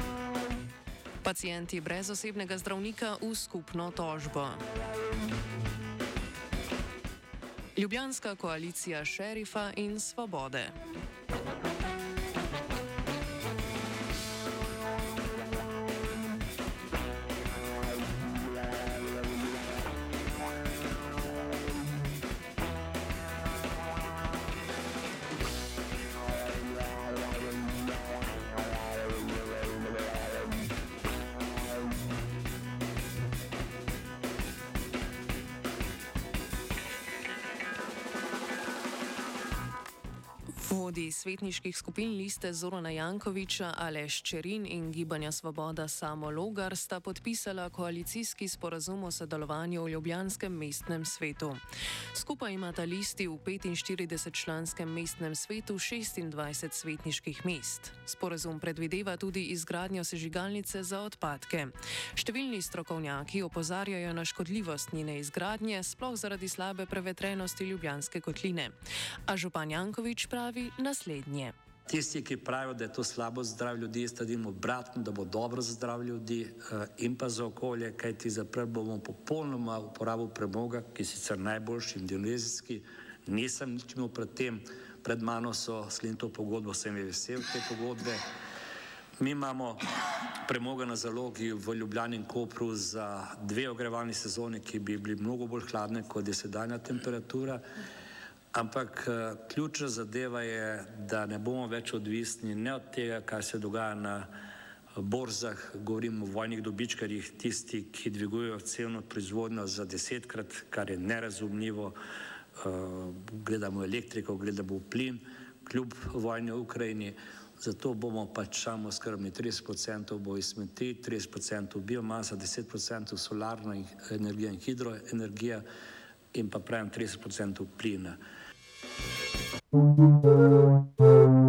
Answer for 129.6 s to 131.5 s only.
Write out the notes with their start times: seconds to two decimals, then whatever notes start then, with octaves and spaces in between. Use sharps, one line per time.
129.72 D3 C#4
129.97 D3 D#4
130.23 C#3 A4
130.36 A#4
130.49 A4
130.99 C3 A4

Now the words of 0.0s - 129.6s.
Pacijenti brez osebnega zdravnika v skupno tožbo. Ljubljanska koalicija šerifa in svobode. Vodi svetniških skupin liste Zorana Jankoviča, Aleš Čerin in Gibanja Svoboda Samo Logar sta podpisala koalicijski sporazum o sodelovanju v Ljubljanskem mestnem svetu. Skupaj imata listi v 45-članskem mestnem svetu 26 svetniških mest. Sporazum predvideva tudi izgradnjo sežigalnice za odpadke. Številni strokovnjaki opozarjajo na škodljivost njene izgradnje, sploh zaradi slabe prevetrenosti Ljubljanske kotline. A župan Jankovič pravi naslednje. Tisti, ki pravijo, da je to slabo za zdravje ljudi, jaz trdim obratno, da bo dobro za zdravje ljudi eh, in pa za okolje, kajti zaprl bomo popolnoma uporabo premoga, ki je sicer najboljši indonezijski. Nisem nič imel pred tem, pred mano so sklenili to pogodbo, sem je vesel te pogodbe. Mi imamo premoga na zalogi v Ljubljani in Kopru za dve ogrevalni sezoni, ki bi bili mnogo bolj hladne, kot je sedanja temperatura. Ampak eh, ključna zadeva je, da ne bomo več odvisni ne od tega, kaj se dogaja na eh, borzah, govorim o vojnih dobičkarjih, tisti, ki dvigujejo ceno proizvodnjo za desetkrat, kar je nerazumljivo. Eh, gledamo elektriko, gledamo plin, kljub vojni v Ukrajini. Zato bomo pač samo skrbni 30% bo iz smeti, 30% biomasa, 10% solarna energija in hidroenergija in pa pravim 30% plina.